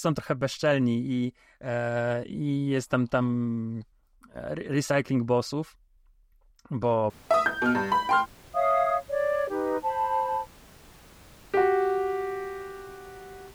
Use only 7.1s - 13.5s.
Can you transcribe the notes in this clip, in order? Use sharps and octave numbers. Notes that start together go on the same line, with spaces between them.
E5 D#6
G6
B2 F6
G2
B5
G5 C6 F6
C#5 E5 F5 D#6
C#5 D5
D#4 G4 B4
C5 A5 B5
F#4 G4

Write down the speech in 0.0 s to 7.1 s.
są trochę bezczelni i, e, i jest tam, tam recycling bossów, bo